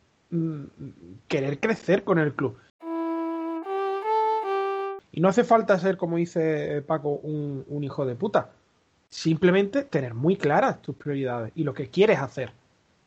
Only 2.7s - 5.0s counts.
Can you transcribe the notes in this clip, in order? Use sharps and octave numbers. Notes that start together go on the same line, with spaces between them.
E4
G4
A4
G4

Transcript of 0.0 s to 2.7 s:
mmm, querer crecer con el club.